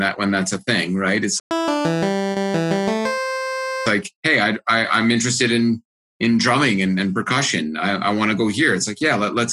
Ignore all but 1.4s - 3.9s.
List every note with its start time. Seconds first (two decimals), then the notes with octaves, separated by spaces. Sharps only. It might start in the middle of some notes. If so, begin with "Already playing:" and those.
1.51 E4
1.68 D4
1.85 E3
2.02 G3
2.37 G3
2.54 E3
2.71 G3
2.87 A3
3.05 C5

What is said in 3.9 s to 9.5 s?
like hey i, I i'm interested in in drumming and, and percussion. I, I want to go here. It's like yeah let, let's